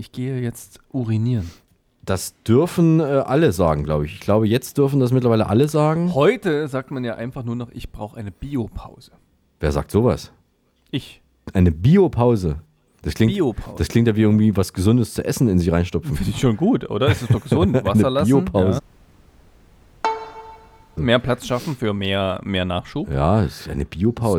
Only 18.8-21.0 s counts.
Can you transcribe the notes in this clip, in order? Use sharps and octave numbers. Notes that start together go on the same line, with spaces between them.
A4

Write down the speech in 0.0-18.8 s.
Ich gehe jetzt urinieren. Das dürfen äh, alle sagen, glaube ich. Ich glaube, jetzt dürfen das mittlerweile alle sagen. Heute sagt man ja einfach nur noch, ich brauche eine Biopause. Wer sagt sowas? Ich. Eine Biopause. Das klingt, Biopause. das klingt ja wie irgendwie was Gesundes zu essen in sich reinstopfen. Finde ich schon gut, oder? Es ist doch gesund. Wasser lassen, Biopause.